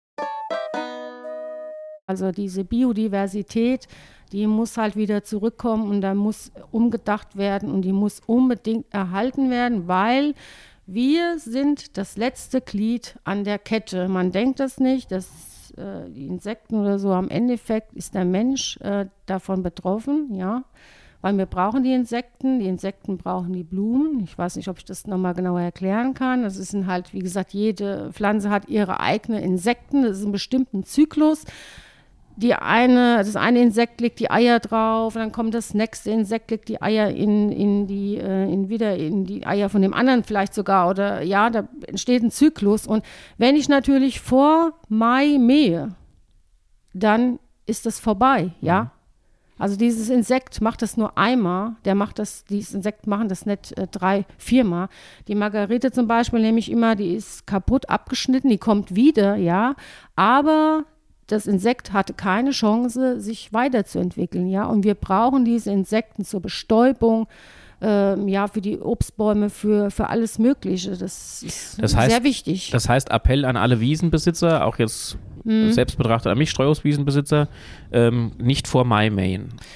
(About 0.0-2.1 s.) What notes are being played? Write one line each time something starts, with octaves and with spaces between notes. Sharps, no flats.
C#5 D5 A5
G4 C5 D#5 E5
B3 D#4
D#5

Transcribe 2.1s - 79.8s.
also diese Biodiversität, die muss halt wieder zurückkommen und da muss umgedacht werden und die muss unbedingt erhalten werden, weil wir sind das letzte Glied an der Kette. Man denkt das nicht, das äh, die Insekten oder so, am Endeffekt ist der Mensch äh, davon betroffen, ja. Weil wir brauchen die Insekten, die Insekten brauchen die Blumen. Ich weiß nicht, ob ich das nochmal genauer erklären kann. Das ist halt, wie gesagt, jede Pflanze hat ihre eigenen Insekten. Das ist ein bestimmten Zyklus. Die eine, das eine Insekt legt die Eier drauf, dann kommt das nächste Insekt, legt die Eier in, in die, äh, in wieder in die Eier von dem anderen vielleicht sogar. Oder ja, da entsteht ein Zyklus. Und wenn ich natürlich vor Mai mähe, dann ist das vorbei, ja. Also dieses Insekt macht das nur einmal, der macht das, dieses Insekt machen das nicht äh, drei, viermal. Die Margarete zum Beispiel nehme ich immer, die ist kaputt abgeschnitten, die kommt wieder, ja, aber das Insekt hatte keine Chance, sich weiterzuentwickeln, ja, und wir brauchen diese Insekten zur Bestäubung, ähm, ja, für die Obstbäume, für, für alles Mögliche. Das ist Das heißt- sehr wichtig. Das heißt, Appell an alle Wiesenbesitzer, auch jetzt Mhm. selbst betrachtet an mich, Streuobstwiesenbesitzer, ähm, nicht vor Mai mähen.